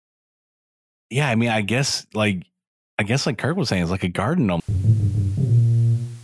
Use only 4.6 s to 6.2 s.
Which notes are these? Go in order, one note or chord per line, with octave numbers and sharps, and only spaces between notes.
F#2
A2
G2
G2
C3
A#2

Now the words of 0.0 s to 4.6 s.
yeah, I mean, I guess like I guess like Kirk was saying, it's like a garden gnome.